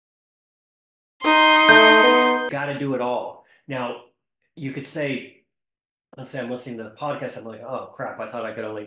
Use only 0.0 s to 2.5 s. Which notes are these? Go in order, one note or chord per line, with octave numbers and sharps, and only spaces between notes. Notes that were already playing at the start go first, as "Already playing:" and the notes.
D#4 C6
A3 G6
B3